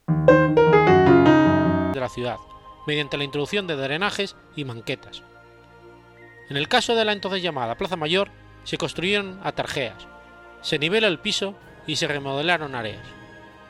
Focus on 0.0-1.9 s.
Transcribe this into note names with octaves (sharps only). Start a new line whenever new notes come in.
D#2
D#3 C5
D#3
A#4
D#2
G#4
F#2 F#4
C#3 F4
C#3 D#4
F#2
F#2